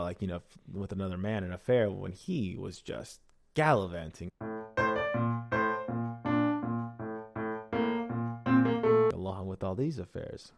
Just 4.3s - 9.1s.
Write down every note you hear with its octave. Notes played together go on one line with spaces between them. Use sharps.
A2
A2 C5
D5
A#2
A2 C5
A#2
A#2 D4
A#2
A2
A2
A2 A#3
A#2
A#2 C4
A#3
A#2 A3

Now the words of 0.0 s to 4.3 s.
like you know with another man in an affair when he was just gallivanting